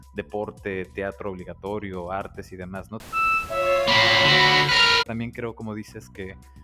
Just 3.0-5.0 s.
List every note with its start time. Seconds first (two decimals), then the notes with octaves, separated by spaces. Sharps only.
3.13 E6
3.50 F4 C#5 E5
3.88 A2 A#3 B5
4.25 D3 F#4
4.69 A#4 B4 F6